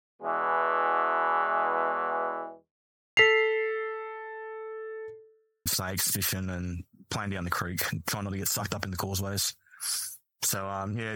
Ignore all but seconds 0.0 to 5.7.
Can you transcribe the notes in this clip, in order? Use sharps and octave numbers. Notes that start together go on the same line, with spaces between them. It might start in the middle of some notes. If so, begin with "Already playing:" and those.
E2 B2 E3 G#3
A4 B6 C7 F7